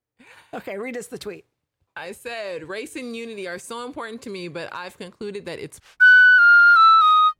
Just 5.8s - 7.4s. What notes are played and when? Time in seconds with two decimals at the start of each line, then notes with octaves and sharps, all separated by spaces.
6.00 F#6
6.39 F6
6.76 E6
7.01 D#6